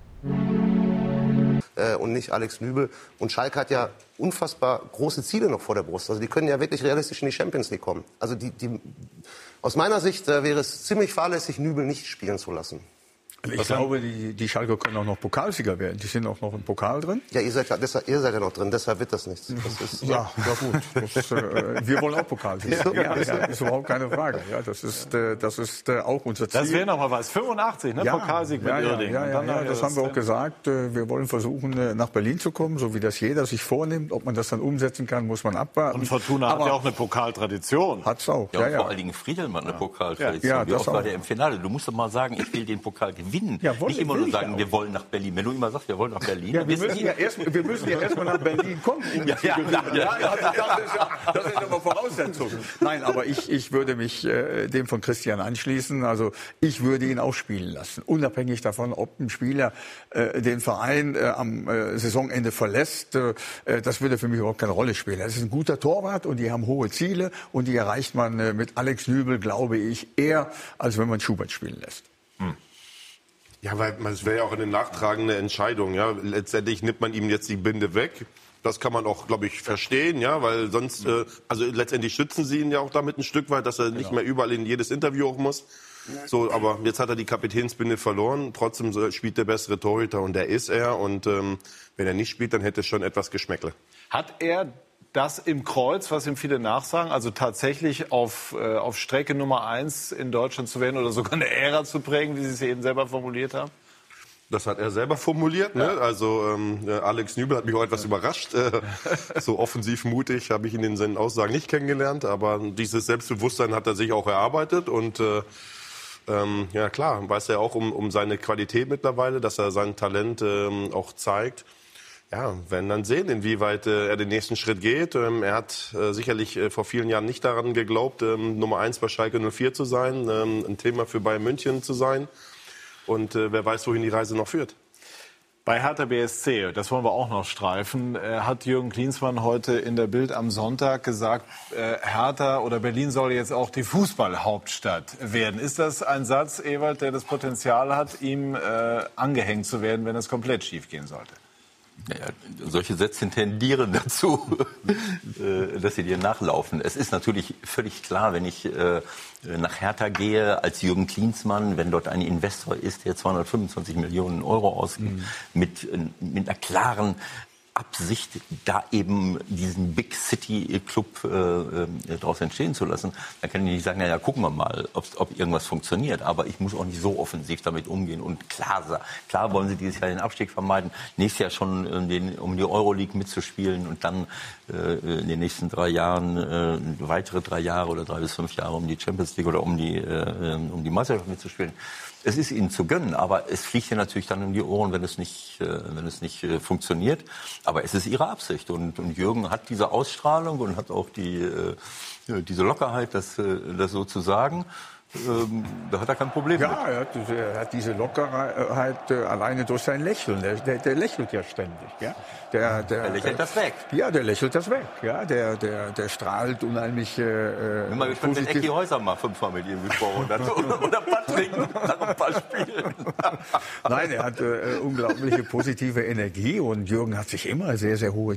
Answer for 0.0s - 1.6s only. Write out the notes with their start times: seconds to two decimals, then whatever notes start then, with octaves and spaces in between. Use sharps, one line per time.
0.22 C#3 F#3 A3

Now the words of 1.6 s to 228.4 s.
äh, und nicht Alex Nübel. Und Schalke hat ja unfassbar große Ziele noch vor der Brust. Also die können ja wirklich realistisch in die Champions League kommen. Also die, die, aus meiner Sicht äh, wäre es ziemlich fahrlässig, Nübel nicht spielen zu lassen. Ich glaube, die, die Schalke können auch noch Pokalsieger werden. Die sind auch noch im Pokal drin. Ja, ihr seid ja, deshalb, ihr seid ja noch drin, deshalb wird das nichts. Das ist, Ja, ja gut. Das, äh, wir wollen auch Pokalsieger. Du? Ja, ja, ist überhaupt keine Frage. Ja, das ist, äh, das ist äh, auch unser Ziel. Das wäre noch mal was. 85, ne? Pokalsieg mit ja, ja, Uerdingen. ja, ja, ja, das haben wir auch gesagt. Äh, Wir wollen versuchen, äh, nach Berlin zu kommen, so wie das jeder sich vornimmt. Ob man das dann umsetzen kann, muss man abwarten. Und Fortuna hat ja auch eine Pokaltradition. Hat's auch. Ja, Ja, ja. vor allen Dingen Friedelmann eine Pokaltradition. Ja, Wie das oft war auch. der im Finale? Du musst doch mal sagen, ich will den Pokal gewinnen. Ja, woll- Nicht immer nur sagen, wir wollen nach Berlin. Wenn du immer sagst, wir wollen nach Berlin, Ja, dann wir müssen ja erst, wir müssen ja erstmal nach Berlin kommen. Um Ja, zu ja, gewinnen. ja, ja. das ist ja, das ist aber Voraussetzung. Nein, aber ich, ich würde mich äh, dem von Christian anschließen. Also ich würde ihn auch spielen lassen, unabhängig davon, ob ein Spieler äh, den Verein äh, am äh, Saisonende verlässt. Äh, äh, das würde für mich überhaupt keine Rolle spielen. Das ist ein guter Torwart und die haben hohe Ziele und die erreicht man äh, mit Alex Nübel, glaube ich, eher, als wenn man Schubert spielen lässt. Ja, weil man- es wäre ja auch eine nachtragende Entscheidung. Ja, letztendlich nimmt man ihm jetzt die Binde weg. Das kann man auch, glaube ich, verstehen, ja, weil sonst, äh, also letztendlich schützen sie ihn ja auch damit ein Stück weit, dass er nicht mehr überall in jedes Interview auch muss. So, aber jetzt hat er die Kapitänsbinde verloren. Trotzdem so spielt der bessere Torhüter und der ist er. Und ähm, wenn er nicht spielt, dann hätte es schon etwas Geschmäckle. Hat er das im Kreuz, was ihm viele nachsagen, also tatsächlich auf, äh, auf Strecke Nummer eins in Deutschland zu werden oder sogar eine Ära zu prägen, wie Sie es eben selber formuliert haben? Das hat er selber formuliert. Ne? Ja. Also ähm, Alex Nübel hat mich auch etwas überrascht. Äh, so offensiv mutig habe ich ihn in seinen Aussagen nicht kennengelernt. Aber dieses Selbstbewusstsein hat er sich auch erarbeitet. Und äh, ähm, ja klar, weiß er auch um, um seine Qualität mittlerweile, dass er sein Talent ähm, auch zeigt. Ja, werden dann sehen, inwieweit äh, er den nächsten Schritt geht. Ähm, er hat äh, sicherlich äh, vor vielen Jahren nicht daran geglaubt, ähm, Nummer eins bei Schalke 04 zu sein, ähm, ein Thema für Bayern München zu sein. Und äh, wer weiß, wohin die Reise noch führt. Bei Hertha BSC, das wollen wir auch noch streifen, äh, hat Jürgen Klinsmann heute in der Bild am Sonntag gesagt, äh, Hertha oder Berlin soll jetzt auch die Fußballhauptstadt werden. Ist das ein Satz, Ewald, der das Potenzial hat, ihm angehängt zu werden, wenn es komplett schiefgehen sollte? Naja, solche Sätze tendieren dazu, äh, dass sie dir nachlaufen. Es ist natürlich völlig klar, wenn ich äh, nach Hertha gehe als Jürgen Klinsmann, wenn dort ein Investor ist, der 225 Millionen Euro ausgibt, mhm. mit, äh, mit einer klaren Absicht, da eben diesen Big City Club äh, äh, daraus entstehen zu lassen, dann kann ich nicht sagen, naja, gucken wir mal, ob irgendwas funktioniert. Aber ich muss auch nicht so offensiv damit umgehen. Und klar, klar wollen sie dieses Jahr den Abstieg vermeiden, nächstes Jahr schon um, den, um die Euroleague mitzuspielen und dann äh, in den nächsten drei Jahren äh, weitere drei Jahre oder drei bis fünf Jahre um die Champions League oder um die, äh, um die Meisterschaft mitzuspielen es ist ihnen zu gönnen, aber es fliegt ihnen natürlich dann in die Ohren, wenn es nicht, äh, wenn es nicht äh, funktioniert. Aber es ist ihre Absicht und, und Jürgen hat diese Ausstrahlung und hat auch die, äh, diese Lockerheit, das, das so zu sagen ähm, da hat er kein Problem ja, mit. Ja, er hat diese Lockerheit äh, alleine durch sein Lächeln. Der, der, der lächelt ja ständig. Ja? Der, der, lächelt das weg. Ja, der lächelt das weg. Ja, der, der, der strahlt unheimlich. Äh, Bin mal gespannt, wenn Ecki Häuser mal fünfmal mit ihm gesprochen hat. Oder Patrick nach ein paar Spielen. Nein, er hat äh, unglaubliche positive Energie und Jürgen hat sich immer sehr, sehr hohe